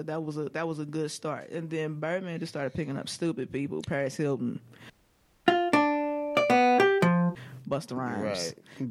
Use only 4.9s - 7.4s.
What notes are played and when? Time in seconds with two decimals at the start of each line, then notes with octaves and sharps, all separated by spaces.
5.48 F4
5.73 D4
6.37 D5
6.50 B3
6.80 G4
7.02 F3